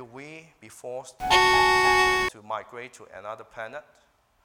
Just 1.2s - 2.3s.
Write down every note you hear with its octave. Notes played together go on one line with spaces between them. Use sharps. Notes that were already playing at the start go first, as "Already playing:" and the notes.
Already playing: F#5 G#5
F#4 A5
G#5
A5
G#5